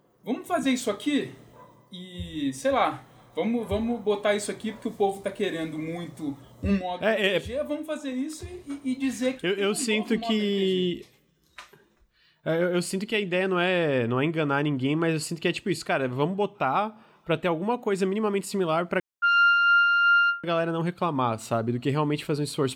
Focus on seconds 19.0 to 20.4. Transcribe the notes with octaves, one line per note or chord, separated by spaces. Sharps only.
F6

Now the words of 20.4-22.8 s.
galera não reclamar, sabe? Do que realmente fazer um esforço.